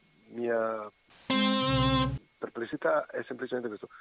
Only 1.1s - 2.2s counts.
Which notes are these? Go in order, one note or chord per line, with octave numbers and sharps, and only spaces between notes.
G#3 C4
B1 C#3